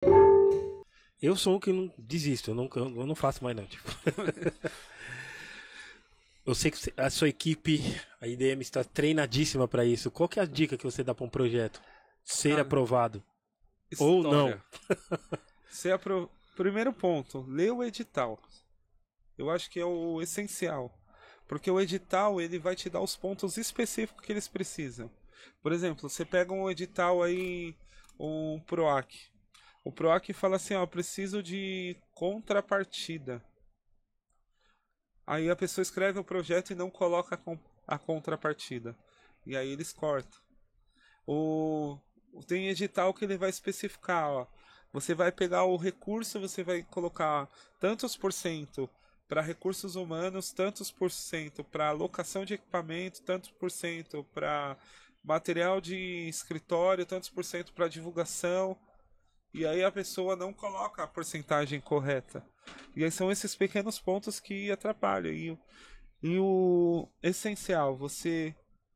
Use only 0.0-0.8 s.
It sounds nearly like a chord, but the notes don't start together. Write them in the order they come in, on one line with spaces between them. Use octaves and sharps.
C#5 G4 A5 A4